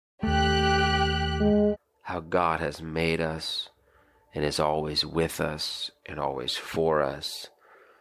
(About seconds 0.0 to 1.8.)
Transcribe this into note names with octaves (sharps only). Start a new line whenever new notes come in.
D#2 A3 G4 F#6
G#3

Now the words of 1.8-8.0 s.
how God has made us and is always with us and always for us.